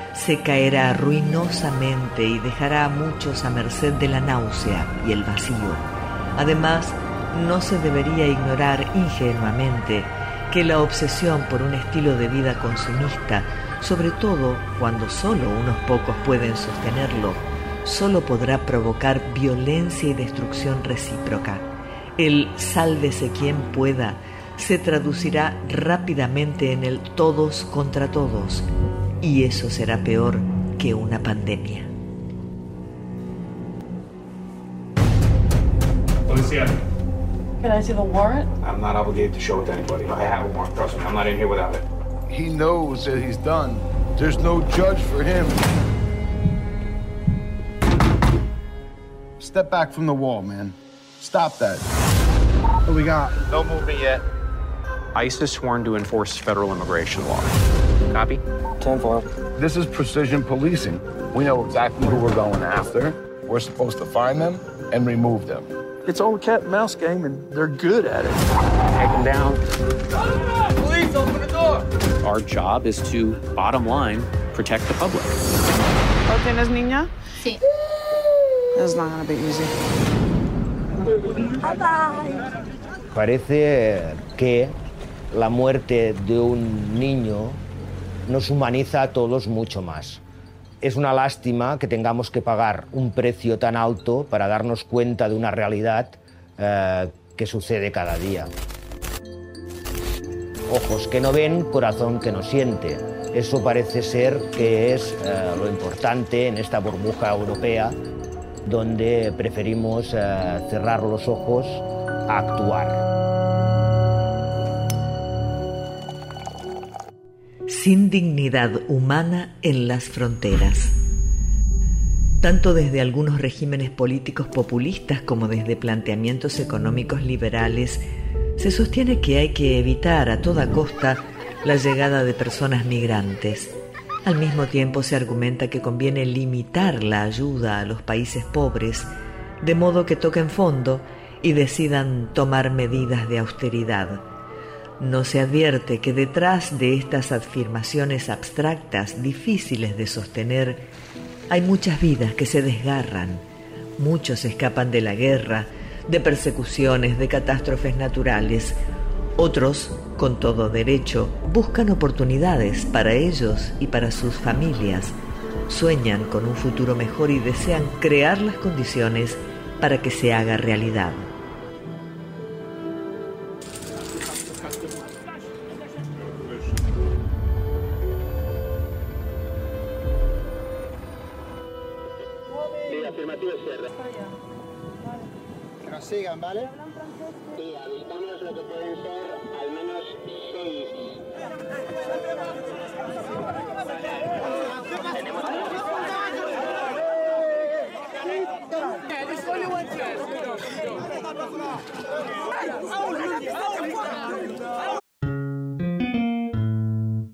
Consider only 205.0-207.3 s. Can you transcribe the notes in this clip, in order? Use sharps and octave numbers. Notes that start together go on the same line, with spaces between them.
C#3
F3
B3
A#3
A2